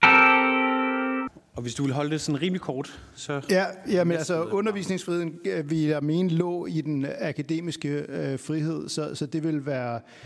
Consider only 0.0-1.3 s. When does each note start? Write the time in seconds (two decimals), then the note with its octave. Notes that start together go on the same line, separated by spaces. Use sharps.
0.03 C4 G4 A4 A#4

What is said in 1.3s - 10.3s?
Og hvis du vil holde det sådan rimelig kort, så... Ja, ja men altså undervisningsfriheden, øh, vi jeg mene, lå i den akademiske øh, frihed, så, så det vil være